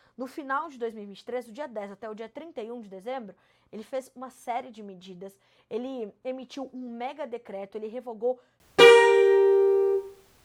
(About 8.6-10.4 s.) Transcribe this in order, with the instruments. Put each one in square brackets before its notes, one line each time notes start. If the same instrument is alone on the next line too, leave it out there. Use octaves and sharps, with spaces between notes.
[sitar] G4 A#4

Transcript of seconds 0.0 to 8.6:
No final de 2023, do dia 10 até o dia 31 de dezembro, ele fez uma série de medidas. Ele emitiu um mega decreto, ele revogou